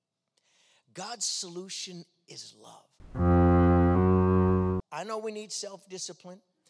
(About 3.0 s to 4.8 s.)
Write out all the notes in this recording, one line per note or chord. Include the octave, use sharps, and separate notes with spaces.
F2
F#2